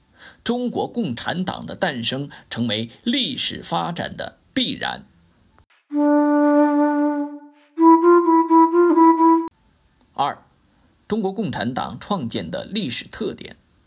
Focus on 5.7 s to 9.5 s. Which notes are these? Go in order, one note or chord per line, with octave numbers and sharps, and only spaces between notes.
D4
E4
F4
E4
E4
F4
D4
E4
E4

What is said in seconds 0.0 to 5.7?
中国共产党的诞生成为历史发展的必然。